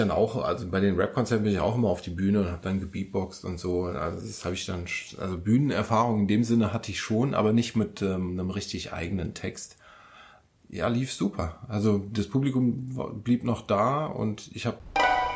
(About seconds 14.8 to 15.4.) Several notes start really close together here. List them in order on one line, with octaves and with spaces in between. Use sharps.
G5 B5 F#5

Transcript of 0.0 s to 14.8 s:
dann auch, also bei den Rap-Konzerten bin ich auch immer auf die Bühne und habe dann gebeatboxt und so. Also das habe ich dann, also Bühnenerfahrung in dem Sinne hatte ich schon, aber nicht mit ähm, einem richtig eigenen Text. Ja, lief super. Also das Publikum blieb noch da und ich habe